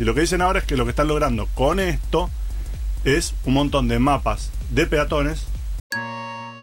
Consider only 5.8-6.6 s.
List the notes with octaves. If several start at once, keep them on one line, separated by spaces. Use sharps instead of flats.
A#2 C#5 A#5 G#6